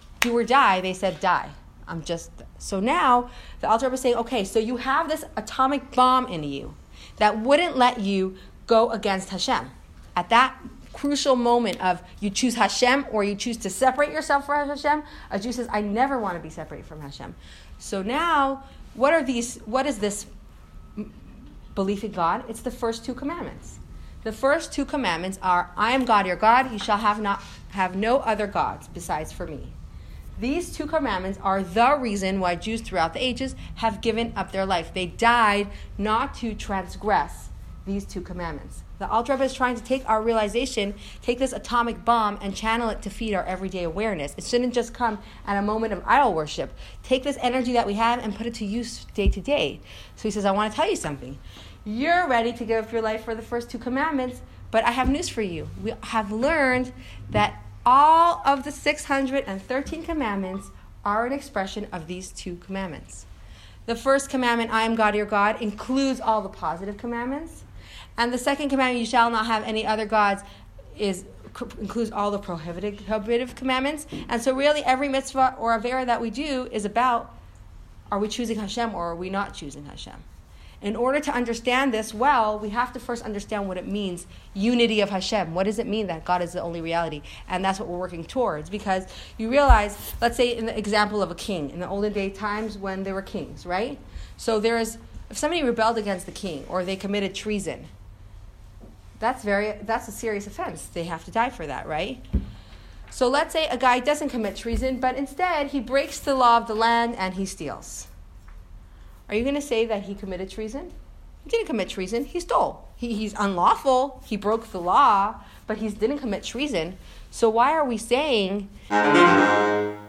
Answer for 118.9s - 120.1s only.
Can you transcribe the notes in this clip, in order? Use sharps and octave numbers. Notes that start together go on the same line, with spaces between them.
G#2
D3
F3
G2
G#2